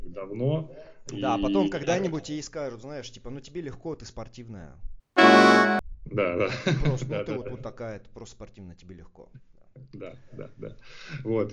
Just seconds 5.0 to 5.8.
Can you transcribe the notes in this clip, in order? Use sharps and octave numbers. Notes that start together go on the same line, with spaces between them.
A#2 G#3 C#4 E4 F#4